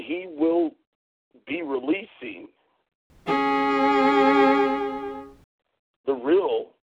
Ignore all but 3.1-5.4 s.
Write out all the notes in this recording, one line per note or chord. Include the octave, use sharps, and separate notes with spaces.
C#4 G#4